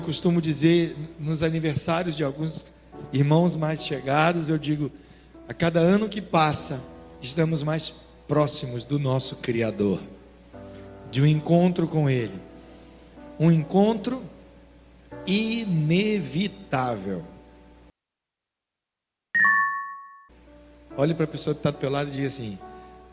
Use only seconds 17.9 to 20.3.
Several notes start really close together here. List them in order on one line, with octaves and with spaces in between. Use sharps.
A#6 A6 C#6